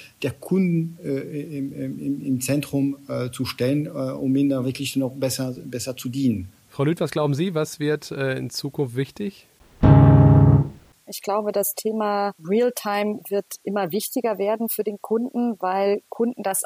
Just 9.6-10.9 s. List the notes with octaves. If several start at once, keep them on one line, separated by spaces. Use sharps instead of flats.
D#2 G#2 C#3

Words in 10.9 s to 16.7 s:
Ich glaube, das Thema Realtime wird immer wichtiger werden für den Kunden, weil Kunden das